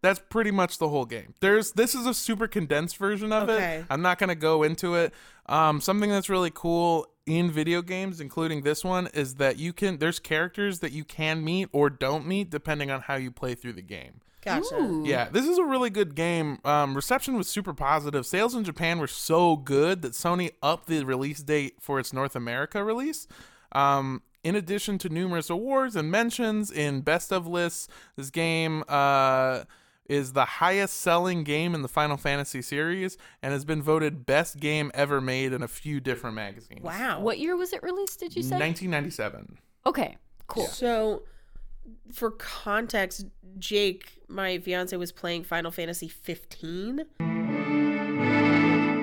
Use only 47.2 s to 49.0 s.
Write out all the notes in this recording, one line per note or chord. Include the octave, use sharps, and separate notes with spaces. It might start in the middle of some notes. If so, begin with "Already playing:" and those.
Already playing: E3 A3
C#3 G#3 D4 A4
A2 E3 B3 D4 A4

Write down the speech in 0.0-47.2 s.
that's pretty much the whole game. There's this is a super condensed version of Okay. it. I'm not gonna go into it. Um, something that's really cool in video games, including this one, is that you can there's characters that you can meet or don't meet depending on how you play through the game. Gotcha. Yeah, this is a really good game. Um, reception was super positive. Sales in Japan were so good that Sony upped the release date for its North America release. Um, in addition to numerous awards and mentions in best of lists, this game uh, is the highest selling game in the Final Fantasy series and has been voted best game ever made in a few different magazines. Wow. What year was it released? Did you say? 1997. Okay, cool. So, for context, Jake, my fiance, was playing Final Fantasy 15